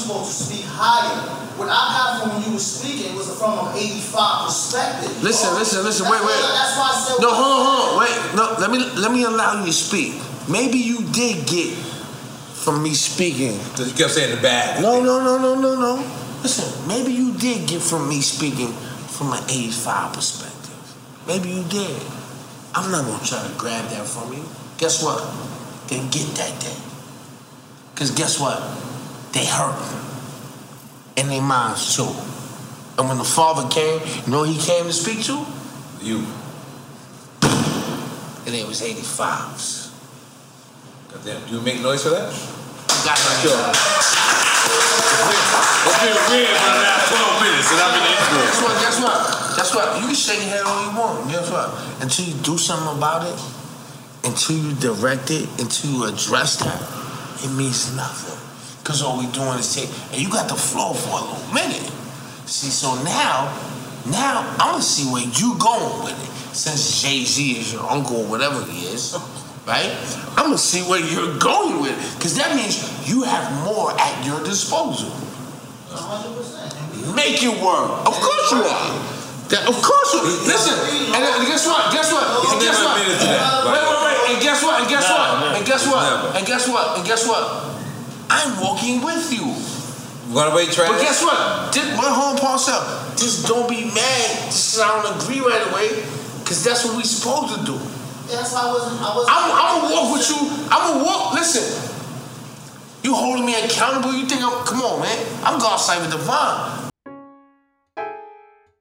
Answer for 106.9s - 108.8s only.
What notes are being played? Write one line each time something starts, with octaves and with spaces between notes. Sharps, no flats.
C#4
G#4 A4 E5 G5 G#5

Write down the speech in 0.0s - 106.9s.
supposed to speak higher. What I got from when you were speaking was from an 85 perspective. Listen, bro. listen, listen. That's Wait, wait. why- That's why I said. No, hold on, hold on. Wait, no. Let me let me allow you to speak. Maybe you did get from me speaking. You kept saying the bad. No, no, no, no, no, no. Listen, maybe you did get from me speaking from an 85 perspective. Maybe you did. I'm not gonna try to grab that from you. Guess what? didn't get that day. Because guess what? They hurt. In their minds too. And when the father came, you know who he came to speak to? You. And it was 85s. Goddamn, do you make noise for that? Got It's been weird for the last 12 minutes and I've been it. Guess what? Guess what? What? You can shake your head all you want. Guess what? Until you do something about it, until you direct it, until you address that, it means nothing. Because all we doing is take, and you got the flow for a little minute. See, so now, now I'm gonna see where you going with it. Since Jay Z is your uncle or whatever he is, right? I'm gonna see where you're going with it. Because that means you have more at your disposal. Make it work. Of course you are. That- of course you Listen, and, and guess what? Guess what? And guess what? admitted to that, Wait, wait, wait. And guess what? And guess Nah, what? And guess what? And guess what? And guess what? I'm walking with you. You Wanna wait, Travis? But guess what? Just, my hold on, pause. Just don't be mad. Just I don't agree right away. Cause that's what we supposed to do. That's why I wasn't. I wasn't. I'm, I'm gonna walk with you. I'm gonna walk. Listen, you holding me accountable. You think I'm? Come on, man. I'm God Cypher Divine.